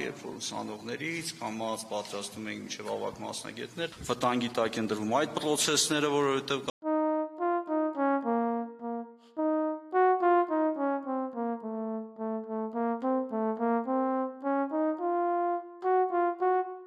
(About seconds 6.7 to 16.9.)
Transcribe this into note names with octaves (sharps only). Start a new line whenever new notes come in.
D#4
F4
D#4
C#4
A#3
A#3
D#4
F#4
F4
D#4
C#4
C4
A#3
A3
A3
A3
A#3
C4
A3
A#3
C4
C#4
D#4
F4
F#4
F4
F#4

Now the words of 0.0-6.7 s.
երբ որ ուսանողներից կամած պատրաստում ենք միջև ավակ մասնագետներ, վտանգի տակ են դրվում այդ process-ները, որովհետև